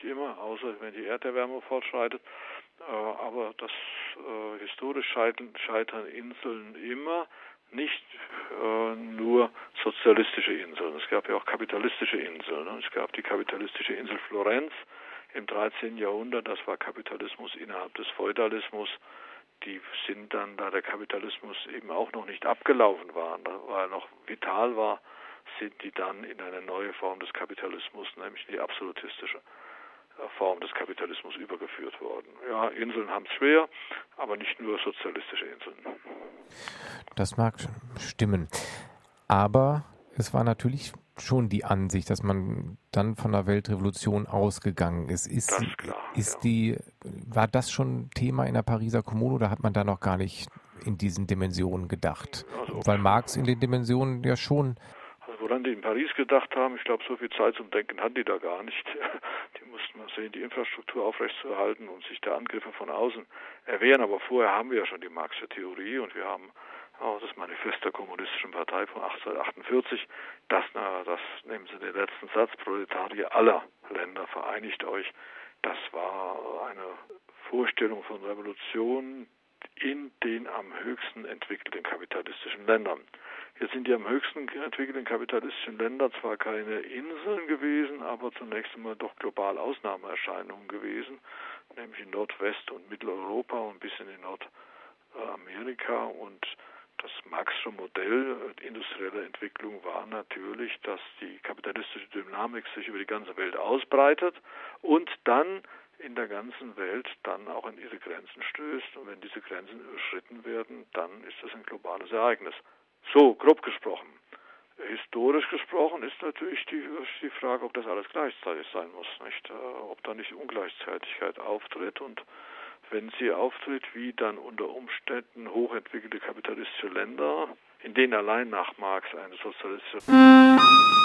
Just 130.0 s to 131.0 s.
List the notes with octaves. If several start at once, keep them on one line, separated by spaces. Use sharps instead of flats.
C4
D#6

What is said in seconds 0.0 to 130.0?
immer, außer wenn die Erderwärmung fortschreitet. Äh, aber das äh, historisch scheitern, scheitern Inseln immer, nicht äh, nur sozialistische Inseln. Es gab ja auch kapitalistische Inseln. Ne? Es gab die kapitalistische Insel Florenz im 13. Jahrhundert, das war Kapitalismus innerhalb des Feudalismus. Die sind dann, da der Kapitalismus eben auch noch nicht abgelaufen war, da war noch vital war, sind die dann in eine neue Form des Kapitalismus, nämlich die absolutistische Form des Kapitalismus übergeführt worden. Ja, Inseln haben es schwer, aber nicht nur sozialistische Inseln. Das mag stimmen. Aber es war natürlich schon die Ansicht, dass man dann von der Weltrevolution ausgegangen ist. Ist, ist, klar, ist ja. die, war das schon Thema in der Pariser Kommune oder hat man da noch gar nicht in diesen Dimensionen gedacht? Also, Weil Marx in den Dimensionen ja schon woran die in Paris gedacht haben, ich glaube, so viel Zeit zum Denken hatten die da gar nicht. Die mussten mal sehen, die Infrastruktur aufrechtzuerhalten und sich der Angriffe von außen erwehren. Aber vorher haben wir ja schon die Marxische Theorie und wir haben auch das Manifest der Kommunistischen Partei von 1848. Das, na, das nehmen Sie den letzten Satz, Proletarier aller Länder, vereinigt euch. Das war eine Vorstellung von Revolution in den am höchsten entwickelten kapitalistischen Ländern. Jetzt sind die am höchsten entwickelten kapitalistischen Länder zwar keine Inseln gewesen, aber zunächst einmal doch global Ausnahmeerscheinungen gewesen, nämlich in Nordwest- und Mitteleuropa und bis in Nordamerika. Und das Marxische Modell industrieller Entwicklung war natürlich, dass die kapitalistische Dynamik sich über die ganze Welt ausbreitet und dann in der ganzen Welt dann auch an ihre Grenzen stößt. Und wenn diese Grenzen überschritten werden, dann ist das ein globales Ereignis. So, grob gesprochen. Historisch gesprochen ist natürlich die, die Frage, ob das alles gleichzeitig sein muss, nicht? Äh, ob da nicht Ungleichzeitigkeit auftritt und wenn sie auftritt, wie dann unter Umständen hochentwickelte kapitalistische Länder, in denen allein nach Marx eine sozialistische